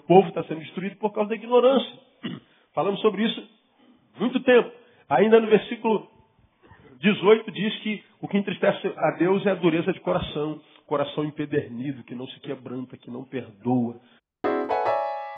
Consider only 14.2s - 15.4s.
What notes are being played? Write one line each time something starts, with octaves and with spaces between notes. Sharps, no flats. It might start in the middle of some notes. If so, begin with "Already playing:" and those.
C4 D4 E4 F#4 G#4
A4 B4 C#5 E5 F#5 G#5
C#5 D5 E5 G#5 A#5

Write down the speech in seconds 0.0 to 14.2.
povo está sendo destruído por causa da ignorância. Falamos sobre isso muito tempo. Ainda no versículo 18 diz que o que entristece a Deus é a dureza de coração. Coração empedernido, que não se quebranta, que não perdoa.